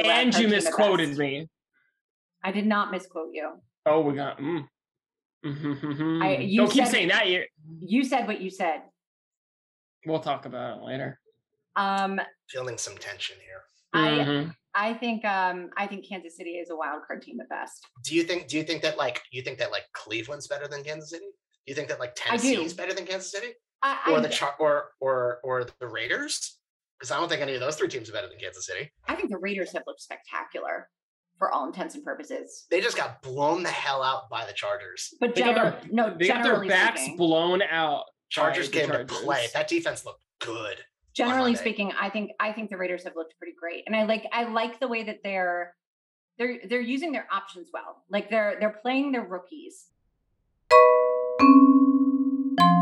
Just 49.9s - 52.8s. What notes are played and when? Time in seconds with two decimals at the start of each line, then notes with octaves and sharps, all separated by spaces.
50.71 B4 D#5 B5 C#6
51.40 C4 C#4
52.58 F3 C6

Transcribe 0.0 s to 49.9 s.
And you misquoted me. I did not misquote you. Oh, we got. Mm. Mhm. I- you Don't keep said- saying that. You. You said what you said. We'll talk about it later. Um, Feeling some tension here. I Mhm. I think um I think Kansas City is a wild card team at best. Do you think? Do you think that like you think that like Cleveland's better than Kansas City? Do you think that like I do. Tennessee's better than Kansas City, I, or I, the Char- or or or the Raiders? Because I don't think any of those three teams are better than Kansas City. I think the Raiders have looked spectacular for all intents and purposes. They just got blown the hell out by the Chargers. But They got general, their- no, They got their backs speaking, blown out. Chargers by the game to play. That defense looked good. generally speaking, I think I think the Raiders have looked pretty great, and I like I like the way that they're they're they're using their options well. Like they're they're playing their rookies.